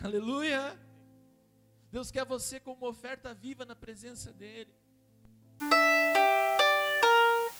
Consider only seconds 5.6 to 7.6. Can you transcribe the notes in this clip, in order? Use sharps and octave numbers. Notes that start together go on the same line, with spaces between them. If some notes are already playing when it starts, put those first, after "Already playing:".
Already playing: D4
E5
G4
D5
A#4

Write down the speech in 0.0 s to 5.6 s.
Aleluia. Deus quer você como oferta viva na presença dEle.